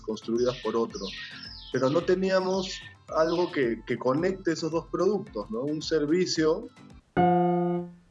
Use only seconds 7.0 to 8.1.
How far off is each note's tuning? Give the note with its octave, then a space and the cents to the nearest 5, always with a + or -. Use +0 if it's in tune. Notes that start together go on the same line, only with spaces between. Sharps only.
F3 +0 F#5 -45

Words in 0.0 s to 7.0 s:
construidas por otro, pero no teníamos algo que, conecte esos dos productos, ¿no? un servicio